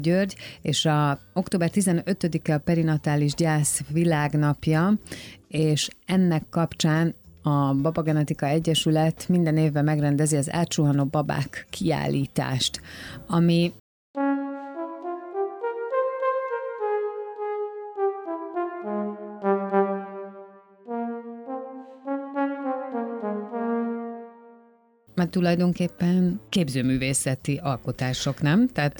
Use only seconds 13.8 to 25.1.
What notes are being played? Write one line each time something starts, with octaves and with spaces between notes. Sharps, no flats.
C#4
E4
F4
G4
A#4
C5
C5
A#4
G#4
G#4
G4
E4
F4
G#3
G3
G3
A#3
C4
C#4
C#4
C4
A#3
G#3
A#3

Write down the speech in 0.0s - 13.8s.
György, és a október 15-e a perinatális gyász világnapja, és ennek kapcsán a Babagenetika Egyesület minden évben megrendezi az átsuhanó babák kiállítást, ami